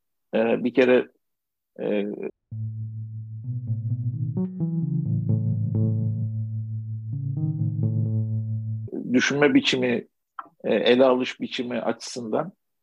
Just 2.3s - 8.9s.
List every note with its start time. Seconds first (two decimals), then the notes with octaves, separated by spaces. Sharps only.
2.52 A2
3.44 B2
3.67 A2
3.91 B2
4.14 D#3
4.37 F#3
4.60 E3
4.82 C#3
5.06 A2
5.29 A2
5.52 G#2
5.75 A2
5.98 A2
7.13 C#3
7.37 D#3
7.59 A2
7.83 A2
8.05 A2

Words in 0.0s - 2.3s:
E, bir kere e,